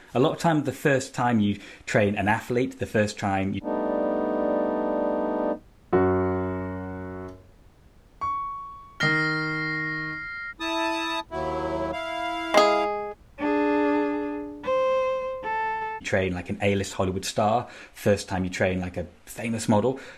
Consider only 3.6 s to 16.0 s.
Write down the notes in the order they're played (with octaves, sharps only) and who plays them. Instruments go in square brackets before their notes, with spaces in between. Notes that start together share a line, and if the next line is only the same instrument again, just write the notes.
[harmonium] G3 A3 B3 D4 D#4
[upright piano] F#2 F#4
C#6
[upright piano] D#3 G7 [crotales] F6 A#6 C7
[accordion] E4 A5 D#6
D#2 F#3 E4
E4 F5
[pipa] G#3 G#4
[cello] D4 G#4
C5
A4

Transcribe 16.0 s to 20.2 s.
train like an A-list Hollywood star, first time you train like a famous model,